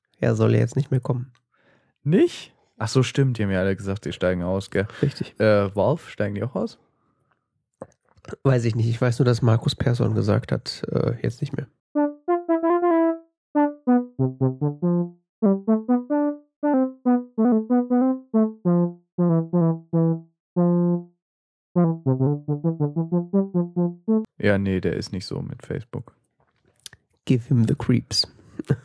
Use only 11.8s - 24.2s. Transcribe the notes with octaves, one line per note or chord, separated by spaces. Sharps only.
D4
F4
E4
E4
F4
F4
E4
D4
B3
C3
C3
D3
F3
A3
G3
A3
B3
D4
D4
C4
B3
A3
B3
A3
B3
B3
C4
A3
F3
F3
E3
F3
E3
E3
F3
F3
E3
C3
C3
D3
D3
E3
D3
E3
F3
G3
F3
F3
A3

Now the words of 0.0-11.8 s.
Ja, soll jetzt nicht mehr kommen. Nicht? Ach so, stimmt. Die haben ja alle gesagt, die steigen aus, gell? Richtig. Äh, Valve, steigen die auch aus? Weiß ich nicht. Ich weiß nur, dass Markus Persson gesagt hat, äh, jetzt nicht mehr.